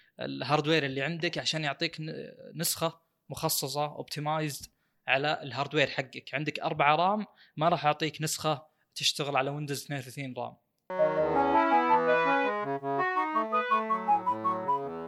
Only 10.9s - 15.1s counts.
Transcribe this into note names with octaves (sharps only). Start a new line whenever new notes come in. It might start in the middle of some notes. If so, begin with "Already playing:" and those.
Already playing: F#3
D#3 D#5
E2 D#5
C#4 G#5
E4 A5
B3 G#5
E3 A5
B4 D#5
C#4
G#3
C#3
C#3
F#4 C#6
D#4 C#6
A3 C#6
B4 D#6
A3 C#6
F#3 C#6
A2 G#5
A2 B5
F#3 C#6
C#3
B5
E2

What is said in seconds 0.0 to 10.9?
hardware اللي عندك عشان يعطيك نسخة مخصصة optimized على ال hardware حقك. عندك أربعة RAM ما راح أعطيك نسخة تشتغل على ويندوز 32 رام